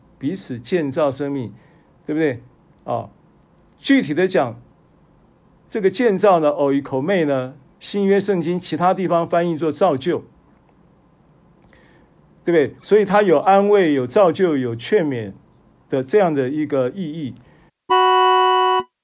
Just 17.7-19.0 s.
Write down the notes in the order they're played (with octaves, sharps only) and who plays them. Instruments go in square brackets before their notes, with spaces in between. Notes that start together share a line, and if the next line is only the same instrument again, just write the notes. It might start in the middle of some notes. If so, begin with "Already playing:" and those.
[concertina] F#4 B5